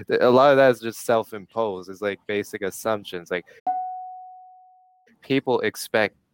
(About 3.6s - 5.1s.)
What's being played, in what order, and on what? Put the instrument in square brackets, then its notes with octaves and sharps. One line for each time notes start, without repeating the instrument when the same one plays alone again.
[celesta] F#5